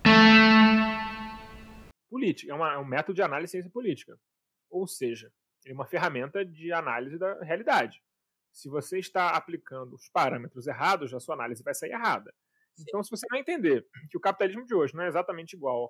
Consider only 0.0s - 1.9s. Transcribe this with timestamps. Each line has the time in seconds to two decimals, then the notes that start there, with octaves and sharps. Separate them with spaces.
0.06 A3